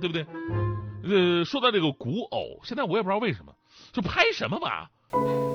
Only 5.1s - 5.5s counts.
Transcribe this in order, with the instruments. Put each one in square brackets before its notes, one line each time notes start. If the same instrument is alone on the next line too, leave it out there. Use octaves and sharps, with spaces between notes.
[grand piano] C#3 A3 B4 B5